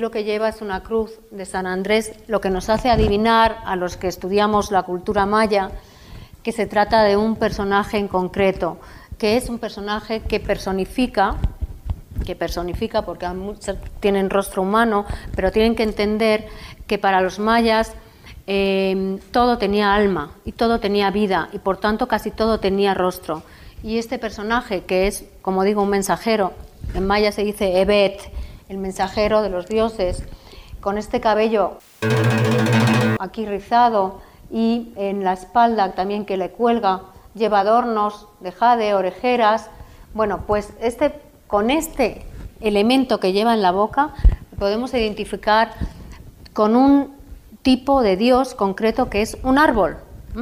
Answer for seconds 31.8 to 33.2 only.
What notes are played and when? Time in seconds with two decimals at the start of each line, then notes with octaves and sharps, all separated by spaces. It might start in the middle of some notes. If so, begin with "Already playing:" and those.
32.02 A2
32.10 B2
32.17 A2
32.24 B2
32.30 A2
32.38 B2
32.45 A2
32.51 B2
32.58 A2
32.66 B2
32.73 A2
32.80 B2
32.87 A2
32.94 B2
33.01 A2